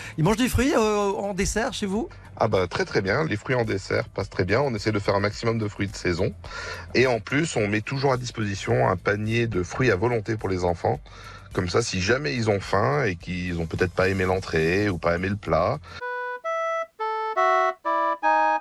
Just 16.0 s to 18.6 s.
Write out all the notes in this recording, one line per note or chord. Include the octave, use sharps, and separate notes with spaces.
B4
E5
A4
F#4 E5
E4 D5
D#4 G#5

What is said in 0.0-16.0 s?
Ils mangent des fruits euh, en dessert chez vous? Ah bah très très bien, les fruits en dessert passent très bien. On essaie de faire un maximum de fruits de saison. Et en plus, on met toujours à disposition un panier de fruits à volonté pour les enfants. Comme ça, si jamais ils ont faim et qu'ils ont peut-être pas aimé l'entrée ou pas aimé le plat,